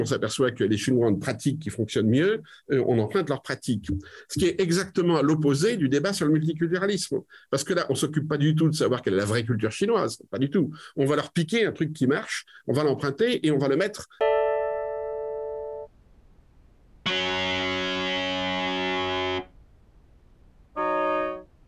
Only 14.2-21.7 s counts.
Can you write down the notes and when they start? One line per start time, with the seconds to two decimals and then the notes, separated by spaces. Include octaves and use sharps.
14.21 A4 D5 E5 A5
17.06 F#3 C#4
20.76 F#3 D#4 C#5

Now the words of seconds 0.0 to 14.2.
on s'aperçoit que les Chinois ont une pratique qui fonctionne mieux, euh, on emprunte leur pratique. Ce qui est exactement à l'opposé du débat sur le multiculturalisme. Parce que là, on s'occupe pas du tout de savoir quelle est la vraie culture chinoise. Pas du tout. On va leur piquer un truc qui marche, on va l'emprunter et on va le mettre